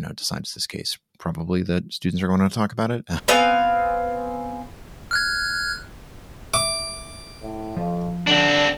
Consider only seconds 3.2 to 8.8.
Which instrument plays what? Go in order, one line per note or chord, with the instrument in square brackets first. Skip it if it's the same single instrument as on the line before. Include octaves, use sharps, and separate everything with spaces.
[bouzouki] B3 C4 F5 G#5
[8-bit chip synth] F6 F#6 G#6
[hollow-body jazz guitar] E5 [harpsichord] D6
[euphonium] A2
[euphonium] F2 [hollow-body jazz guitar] F3
[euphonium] D3 [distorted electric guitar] C4 D4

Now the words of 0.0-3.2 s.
know, decides this case, probably that students are going to talk about it.